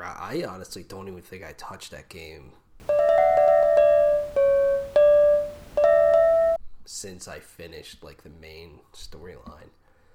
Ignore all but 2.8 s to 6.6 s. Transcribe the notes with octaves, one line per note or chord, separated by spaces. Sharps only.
D5
E5
E5
F#5
D5
E5
E5
D5
C#5
D5
D5
E5
E5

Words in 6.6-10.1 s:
since I finished like the main storyline.